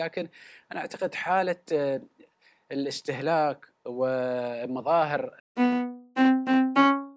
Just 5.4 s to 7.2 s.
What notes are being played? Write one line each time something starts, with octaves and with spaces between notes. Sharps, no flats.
B3
C4
C4
C#4